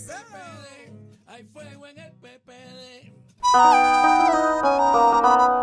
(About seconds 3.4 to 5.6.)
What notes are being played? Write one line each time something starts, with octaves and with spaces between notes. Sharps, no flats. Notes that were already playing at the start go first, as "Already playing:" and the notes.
B5
B3
D#4 A#5
G5
D#4
E4
E5
D#4 D#5
C#4 G#5
A#5
A#3
A#3
B3 B5
B5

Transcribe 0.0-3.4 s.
PPD. Hay fuego en el PPD.